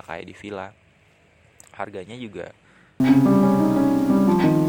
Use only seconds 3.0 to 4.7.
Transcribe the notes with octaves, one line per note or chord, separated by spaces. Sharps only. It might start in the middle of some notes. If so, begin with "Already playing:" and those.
Already playing: C3
C#3
G3
C#4
D#4
C#4
C4
G3
F3
D#3